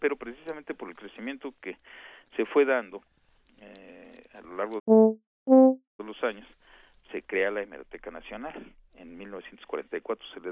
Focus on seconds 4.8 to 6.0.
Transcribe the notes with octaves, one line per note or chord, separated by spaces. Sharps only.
A3
C4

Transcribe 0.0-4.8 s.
pero precisamente por el crecimiento que se fue dando eh, a lo largo